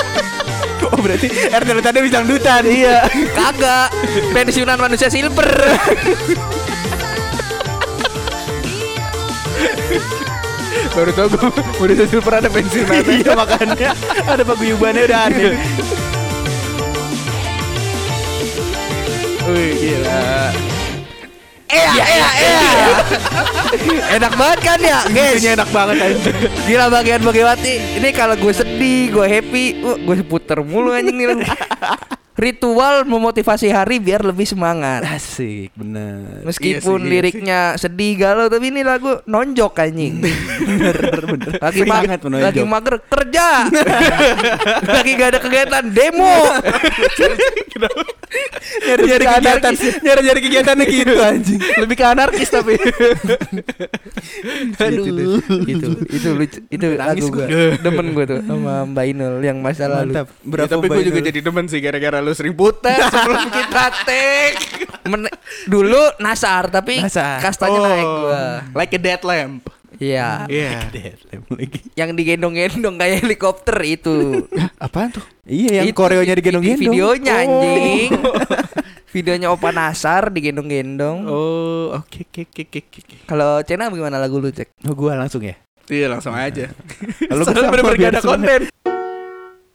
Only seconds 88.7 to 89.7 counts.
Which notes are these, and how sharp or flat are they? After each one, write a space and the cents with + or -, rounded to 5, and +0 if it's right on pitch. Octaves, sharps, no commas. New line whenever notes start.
F#4 +0 A#4 -40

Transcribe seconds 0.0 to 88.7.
oh berarti RT lu tadi bisa dutan. Iya. Kagak. Pensiunan manusia silver. Baru tau gue udah silver ada pensiun iya makanya ada paguyubannya udah aneh. Wih gila. Iya, iya, iya. Enak banget kan ya, guys? Itunya enak banget aja. Gila bagian Bagiwati. Ini kalau gue sedih, gue happy, uh, gue puter mulu anjing nih. Ritual memotivasi hari biar lebih semangat. Asik, bener. Meskipun Iya sih, iya liriknya sedih galau tapi ini lagu nonjok anjing. bener, bener. Lagi banget menonjol. lagi mager kerja. lagi gak ada kegiatan demo. nyari-nyari kegiatan, nyari-nyari kegiatannya gitu anjing. Lebih ke anarkis tapi. Aduh, itu itu lucu itu Nangis lagu gue gua. demen gue tuh sama Mbak Inul yang masa lalu. Mantap. Ya, Berapa tapi gue juga jadi demen sih gara-gara lu sering putar sebelum kita take. Men- dulu nasar tapi Nasar. kastanya naik gua. Like a dead lamp. Iya. Deadlamp lagi. Yang digendong-gendong kayak helikopter itu. Apaan tuh? Iya, yang Itu koreonya di- digendong-gendong. di Videonya Oh. anjing. Videonya Opa Nasar digendong-gendong. Oh, oke oke oke oke. oke. Kalau Cena gimana lagu lu, Cek? Oh, gua langsung ya. Iya langsung aja. Kalau Soalnya bener-bener gak ada konten.